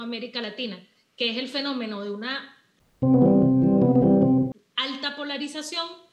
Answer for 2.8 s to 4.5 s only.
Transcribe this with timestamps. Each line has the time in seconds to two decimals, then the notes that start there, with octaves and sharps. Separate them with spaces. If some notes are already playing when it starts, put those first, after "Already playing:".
3.02 C3 C4
3.14 B3
3.22 E3 G3 C4
3.42 C3
3.62 E3 G3
3.82 C3 B3
3.96 B3
4.02 E3 G3 C4
4.21 C3 C4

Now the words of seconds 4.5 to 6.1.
alta polarización